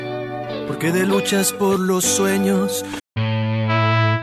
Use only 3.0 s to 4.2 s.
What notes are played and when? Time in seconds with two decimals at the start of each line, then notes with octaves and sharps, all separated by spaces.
3.17 A2
3.69 E4